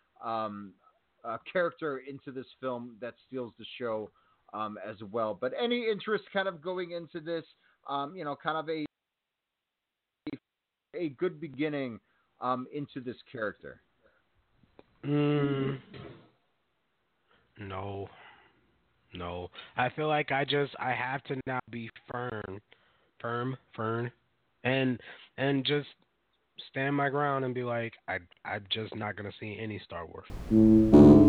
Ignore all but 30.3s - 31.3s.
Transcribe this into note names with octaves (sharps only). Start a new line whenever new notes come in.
A2
D2 G#2